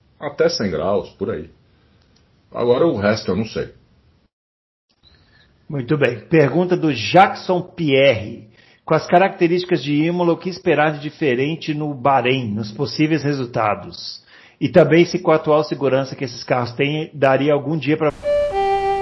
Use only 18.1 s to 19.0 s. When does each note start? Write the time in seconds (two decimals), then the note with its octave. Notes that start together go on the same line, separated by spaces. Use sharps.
18.23 D5
18.54 G4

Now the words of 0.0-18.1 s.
Até 100 graus, por aí. Agora o resto eu não sei. Muito bem. Pergunta do Jackson Pierre. Com as características de Imola, o que esperar de diferente no Bahrein, nos possíveis resultados? E também se com a atual segurança que esses carros têm, daria algum dia para